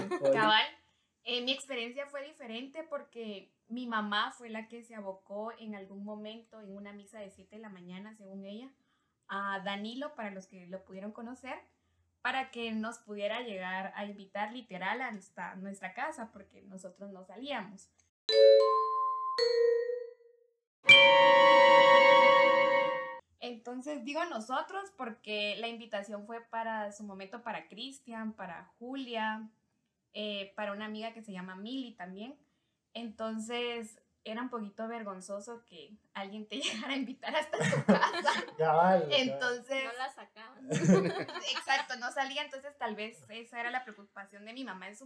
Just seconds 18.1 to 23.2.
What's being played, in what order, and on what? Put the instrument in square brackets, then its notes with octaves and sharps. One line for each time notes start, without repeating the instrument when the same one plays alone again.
[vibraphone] A4 C#5
C6
A#4 B4
[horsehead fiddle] C5 A#5 [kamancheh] C#5 B5 [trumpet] C#6 [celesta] D7 G7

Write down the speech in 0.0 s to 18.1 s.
cabal, eh, mi experiencia fue diferente porque mi mamá fue la que se abocó en algún momento en una misa de 7 de la mañana, según ella, a Danilo, para los que lo pudieron conocer, para que nos pudiera llegar a invitar literal hasta nuestra casa, porque nosotros no salíamos.